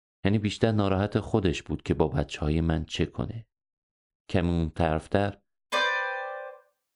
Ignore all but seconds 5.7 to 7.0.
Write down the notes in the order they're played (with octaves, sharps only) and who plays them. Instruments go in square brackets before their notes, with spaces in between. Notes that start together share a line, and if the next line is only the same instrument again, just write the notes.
[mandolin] B4 C5 D5 G5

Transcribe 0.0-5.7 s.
یعنی بیشتر ناراحت خودش بود که با بچه های من چه کنه کمی اون طرفتر